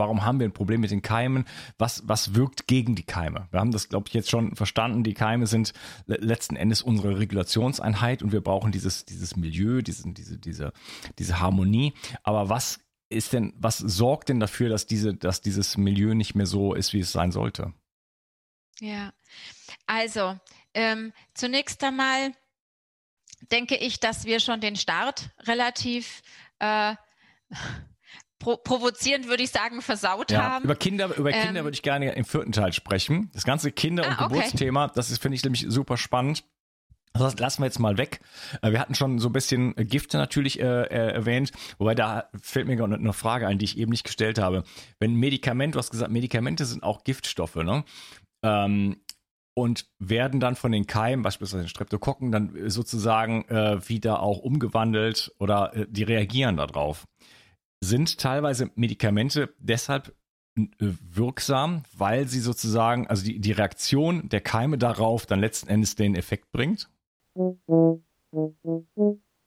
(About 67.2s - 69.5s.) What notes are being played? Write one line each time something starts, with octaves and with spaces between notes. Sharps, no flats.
F#3
E3
D#3
E3
G#3